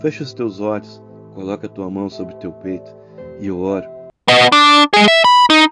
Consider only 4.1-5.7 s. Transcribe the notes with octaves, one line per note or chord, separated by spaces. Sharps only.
B3 D#5
D4
G#3 G#4
E5
B5
D#4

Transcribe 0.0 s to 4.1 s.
Fecha os teus olhos, coloca a tua mão sobre o teu peito e eu oro